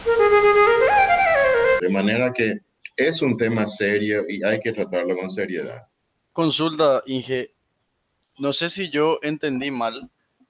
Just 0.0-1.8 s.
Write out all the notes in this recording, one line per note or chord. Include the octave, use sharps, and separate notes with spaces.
A#4
G#4
G#4
G#4
G#4
A#4
C5
G#5
G5
F5
G5
E5
C#5
C5
A#4
C5